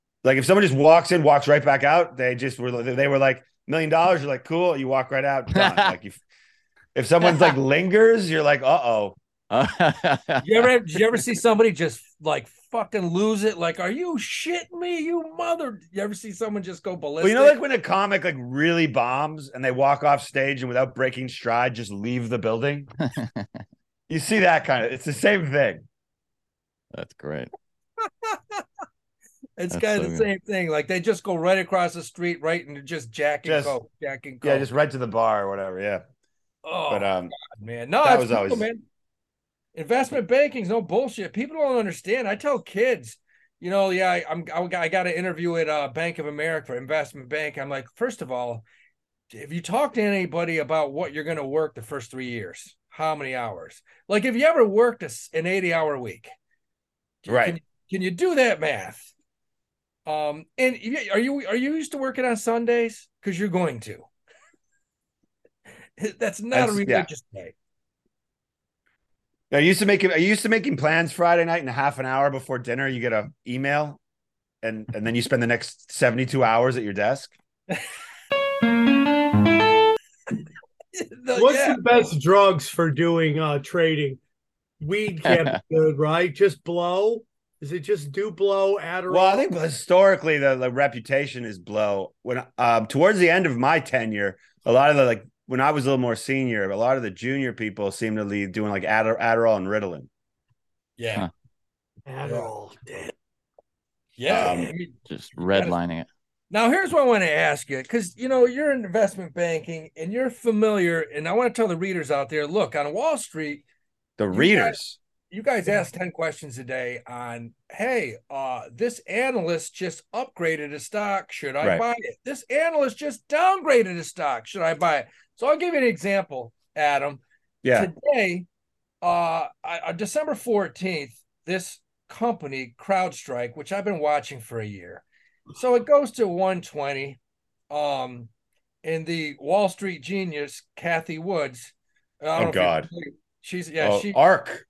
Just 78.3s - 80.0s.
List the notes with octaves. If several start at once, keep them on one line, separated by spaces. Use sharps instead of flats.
C#5
A#3
C#4
D4
G#2
E4
A4